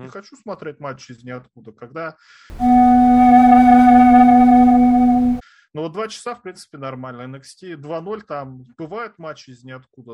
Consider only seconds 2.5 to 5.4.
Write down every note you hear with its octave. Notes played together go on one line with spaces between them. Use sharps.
B3 F#5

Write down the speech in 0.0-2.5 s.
не хочу смотреть матч из ниоткуда. Когда